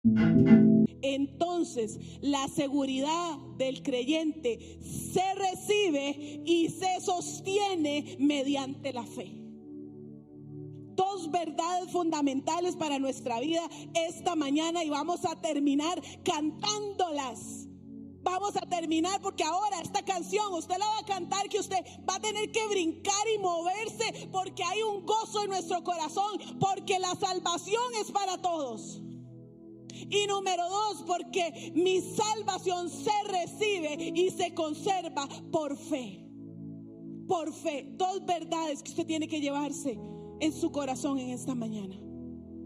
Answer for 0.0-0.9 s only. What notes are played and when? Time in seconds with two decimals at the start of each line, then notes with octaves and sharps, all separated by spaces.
0.04 A2
0.19 E3
0.34 C3
0.49 A3